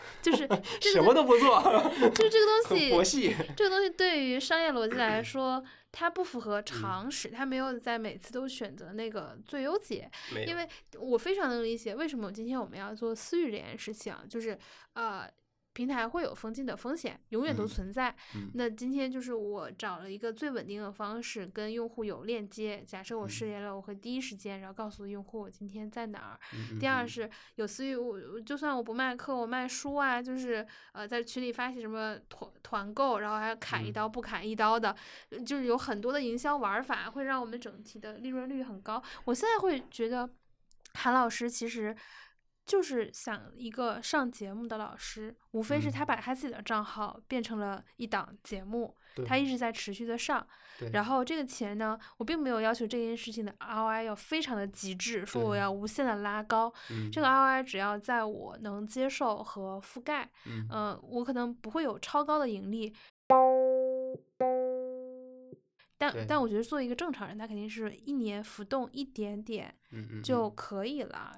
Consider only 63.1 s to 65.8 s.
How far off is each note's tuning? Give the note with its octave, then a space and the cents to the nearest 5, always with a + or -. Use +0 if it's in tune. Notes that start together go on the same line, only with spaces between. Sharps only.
C4 -10
C4 -40